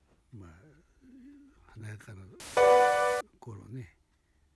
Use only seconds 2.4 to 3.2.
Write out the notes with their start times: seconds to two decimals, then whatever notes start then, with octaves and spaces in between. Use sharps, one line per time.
2.57 B4 D5 F#5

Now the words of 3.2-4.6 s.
頃ね